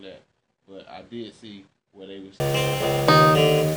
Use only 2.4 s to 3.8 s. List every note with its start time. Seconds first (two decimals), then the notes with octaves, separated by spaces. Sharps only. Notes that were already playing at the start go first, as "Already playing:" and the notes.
Already playing: C#2
2.54 C4
2.81 C#2
3.08 D#2 D#4
3.35 D3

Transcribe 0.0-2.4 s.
that. But I did see where they was